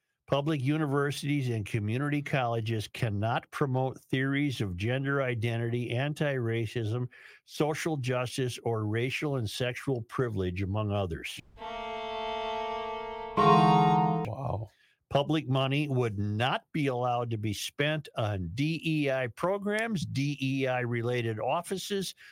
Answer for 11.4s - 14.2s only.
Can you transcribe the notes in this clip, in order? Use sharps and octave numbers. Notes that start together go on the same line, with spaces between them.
A3 A#3
D3 E3 G#3 D#4 F5 A#5 C6 C#6